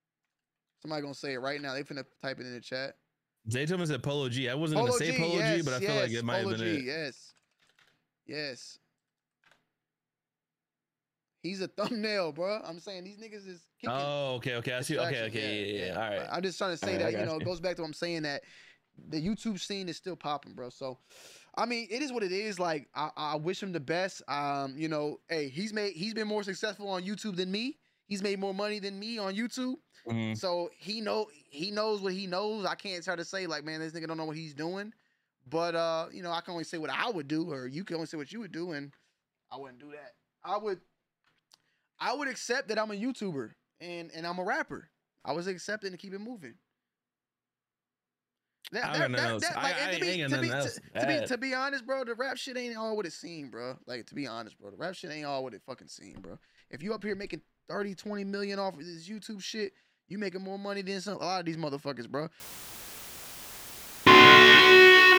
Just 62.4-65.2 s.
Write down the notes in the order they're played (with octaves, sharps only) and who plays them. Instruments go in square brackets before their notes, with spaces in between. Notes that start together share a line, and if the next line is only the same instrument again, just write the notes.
[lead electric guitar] F#4 C6